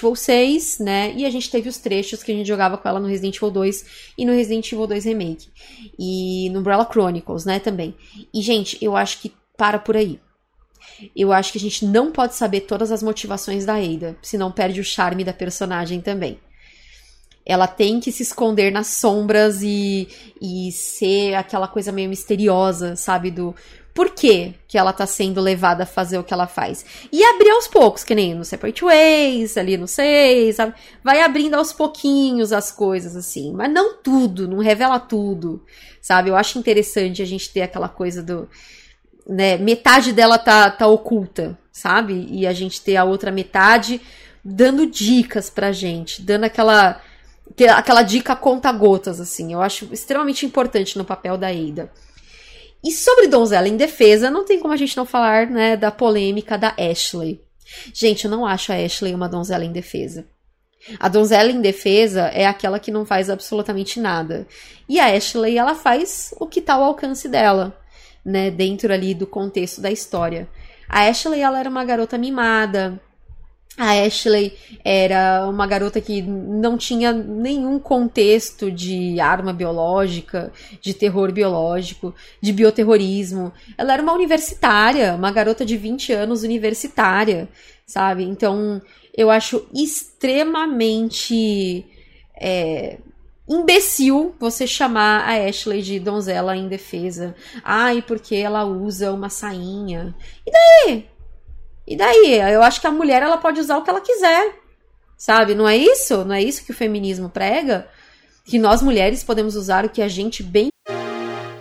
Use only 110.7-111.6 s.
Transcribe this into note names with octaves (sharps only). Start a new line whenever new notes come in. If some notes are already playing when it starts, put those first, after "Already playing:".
A#2 F4 G4 G#4 D#5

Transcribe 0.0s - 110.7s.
Evil 6, né? E a gente teve os trechos que a gente jogava com ela no Resident Evil 2 e no Resident Evil 2 Remake. E no Umbrella Chronicles, né, também. E, gente, eu acho que para por aí. Eu acho que a gente não pode saber todas as motivações da Ada, senão perde o charme da personagem também. Ela tem que se esconder nas sombras e, e ser aquela coisa meio misteriosa, sabe? Do por que, que ela tá sendo levada a fazer o que ela faz. E abrir aos poucos, que nem no Separate Ways, ali no 6, sabe? Vai abrindo aos pouquinhos as coisas, assim. Mas não tudo, não revela tudo, sabe? Eu acho interessante a gente ter aquela coisa do. Né, metade dela tá, tá oculta, sabe? E a gente ter a outra metade dando dicas pra gente, dando aquela aquela dica conta gotas assim. Eu acho extremamente importante no papel da Ada. E sobre Donzela em Defesa, não tem como a gente não falar, né, da polêmica da Ashley. Gente, eu não acho a Ashley uma donzela em defesa. A donzela em defesa é aquela que não faz absolutamente nada. E a Ashley, ela faz o que tá ao alcance dela, né, dentro ali do contexto da história. A Ashley, ela era uma garota mimada, a Ashley era uma garota que não tinha nenhum contexto de arma biológica, de terror biológico, de bioterrorismo. Ela era uma universitária, uma garota de 20 anos universitária, sabe? Então, eu acho extremamente é, imbecil você chamar a Ashley de donzela em defesa. Ai, porque ela usa uma sainha. E daí? E daí? Eu acho que a mulher ela pode usar o que ela quiser. Sabe? Não é isso? Não é isso que o feminismo prega? Que nós mulheres podemos usar o que a gente bem